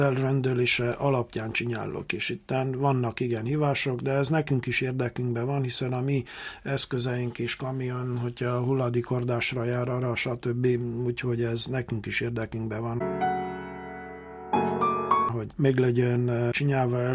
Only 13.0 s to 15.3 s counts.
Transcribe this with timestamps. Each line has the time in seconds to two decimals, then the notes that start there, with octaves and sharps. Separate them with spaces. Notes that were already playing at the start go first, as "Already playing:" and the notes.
Already playing: D2 C#3 F#3 E5
13.21 F#5
14.52 F#1 F#2 C#3 F#3 A3 G#5
14.81 D6
15.11 C#6